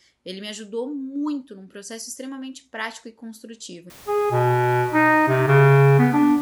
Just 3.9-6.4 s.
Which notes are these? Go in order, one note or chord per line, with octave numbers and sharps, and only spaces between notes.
G#4
B2
D#4
C3
C#3
B3
D4